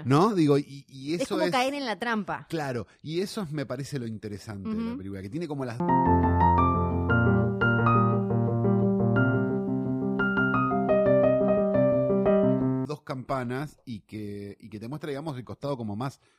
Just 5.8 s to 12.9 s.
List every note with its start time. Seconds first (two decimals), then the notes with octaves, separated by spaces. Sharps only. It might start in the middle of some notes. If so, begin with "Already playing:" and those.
Already playing: F3
5.88 C3 A#5
6.05 F2 A5
6.23 F2 A5
6.40 F3 A#5
6.58 C3 D6
6.74 F2
6.92 F2
7.09 A#2 F6
7.26 G3
7.43 G3
7.61 A#2 F6
7.79 A#2
7.86 D#6
7.95 G3
8.13 G3
8.30 A#2
8.47 A#2
8.64 G3
8.82 G3
8.99 A#2
9.16 C3 F6
9.33 G3
9.50 G3
9.67 C3
9.85 C3
10.02 G3
10.19 G3 F6
10.37 C3 F6
10.54 C3 D#6
10.71 G3 F5
10.88 G3 D#5
11.06 C3 D5
11.23 C3 D#5
11.41 G3
11.48 D#5
11.57 G3
11.74 C3 D5
11.92 C3
12.09 G3
12.26 G3 D#5
12.43 C3
12.61 C3